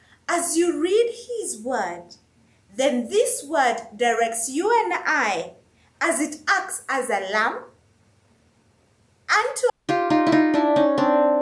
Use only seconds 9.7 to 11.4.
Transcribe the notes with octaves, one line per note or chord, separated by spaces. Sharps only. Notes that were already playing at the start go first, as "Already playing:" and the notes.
F4 G4
D#4 F4
E4
D#4 F4
D4 E4
C#4 D#4
C4 D4